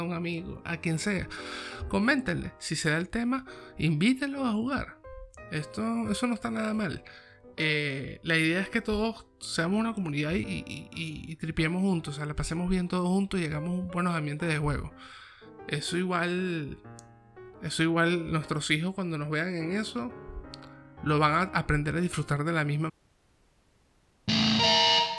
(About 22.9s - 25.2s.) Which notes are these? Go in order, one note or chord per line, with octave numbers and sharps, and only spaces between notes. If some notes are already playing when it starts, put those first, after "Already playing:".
E2 A3
A#4 E5 A#5